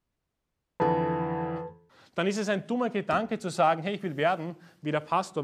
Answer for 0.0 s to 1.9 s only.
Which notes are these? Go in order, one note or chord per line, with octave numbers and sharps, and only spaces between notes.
F2 D3 E3 B4 A5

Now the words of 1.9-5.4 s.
dann ist es ein dummer Gedanke zu sagen, hey, ich will werden wie der Pastor,